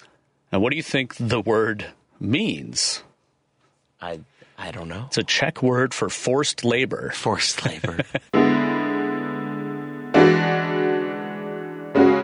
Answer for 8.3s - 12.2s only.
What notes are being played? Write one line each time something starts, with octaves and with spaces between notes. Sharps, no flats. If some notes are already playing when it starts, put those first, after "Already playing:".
D3 G#3 B3 E4
E3 G#3 D4 F#4
C#3 G#3 C#4 F#4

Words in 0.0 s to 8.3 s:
Now, what do you think the word means? I I don't know. It's a Czech word for forced labor. Forced labor.